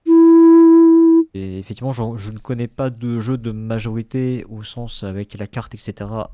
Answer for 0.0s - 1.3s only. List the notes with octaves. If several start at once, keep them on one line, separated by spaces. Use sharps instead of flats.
E4